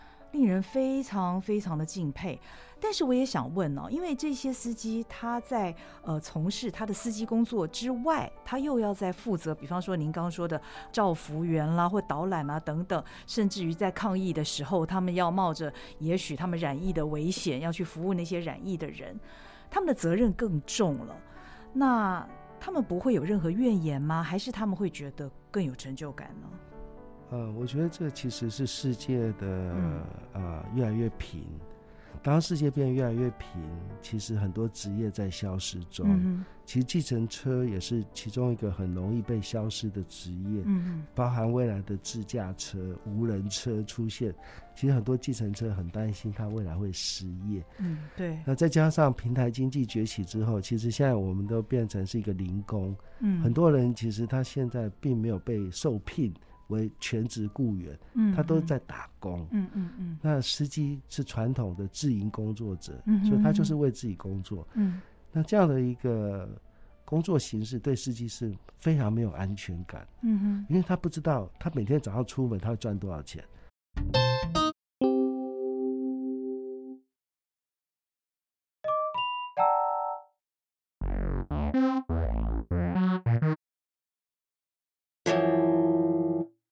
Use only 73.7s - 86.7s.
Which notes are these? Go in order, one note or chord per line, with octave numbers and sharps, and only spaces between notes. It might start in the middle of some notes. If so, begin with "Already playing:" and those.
D#1 D4
B2 C5 A5
E3
A#3 D#4
C4 G4
D#5 D6
B5 F7
D5 F#5 G5 A5 A#5 E6
F#1
D2
C4
E2
A1
F2
F#3
A#2
D#3
F#2 B2 E3 F3